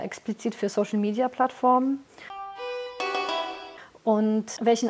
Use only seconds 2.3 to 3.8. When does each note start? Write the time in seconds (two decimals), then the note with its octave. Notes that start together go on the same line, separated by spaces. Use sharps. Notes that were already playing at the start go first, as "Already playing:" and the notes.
Already playing: G4
2.57 B4
3.00 F#4 G4
3.14 F#4
3.29 E4